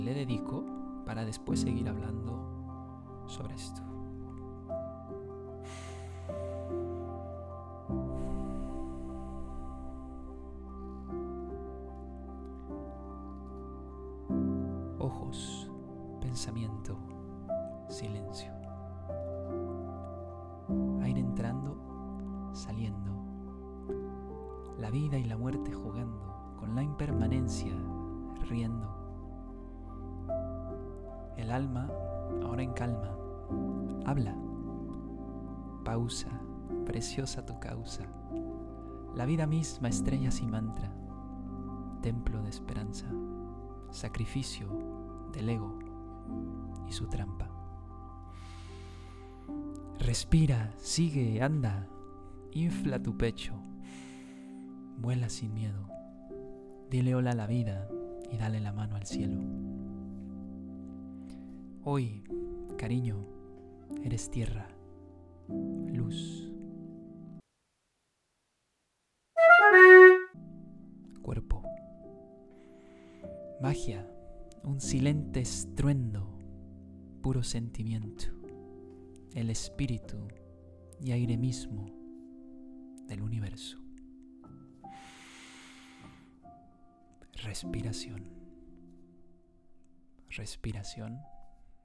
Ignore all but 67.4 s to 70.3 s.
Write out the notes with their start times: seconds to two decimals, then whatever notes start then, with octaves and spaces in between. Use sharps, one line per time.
69.38 E5
69.49 F5
69.60 G#4
69.72 F#4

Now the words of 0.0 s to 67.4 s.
le dedico para después seguir hablando sobre esto. La vida y la muerte jugando, con la impermanencia, riendo. El alma, ahora en calma, habla. Pausa, preciosa tu causa. La vida misma, estrellas y mantra. Templo de esperanza. Sacrificio del ego y su trampa. Respira, sigue, anda. Infla tu pecho. Vuela sin miedo. Dile hola a la vida y dale la mano al cielo. Hoy, cariño, eres tierra, luz,